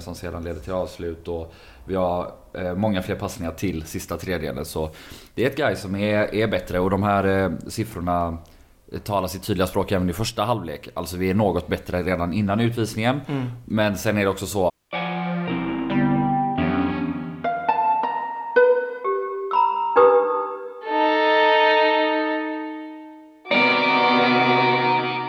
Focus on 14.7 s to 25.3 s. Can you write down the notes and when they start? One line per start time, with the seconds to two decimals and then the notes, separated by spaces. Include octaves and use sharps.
14.93 F3 D5 F#5 G#5
15.48 E1 C4 E4 A#4
15.90 D3 G3 B3
16.58 F2 E3 F#3 B3 C#4 D4 G4
17.44 F5
17.68 A5
18.03 A#5
18.56 B4
19.04 G4
19.51 A#5 B5 E6
19.96 D4 D#4 G4 B4 D#6 E6
20.86 D#4 A4
23.51 C3 B3 D#4 F#4 A#4 D5 D6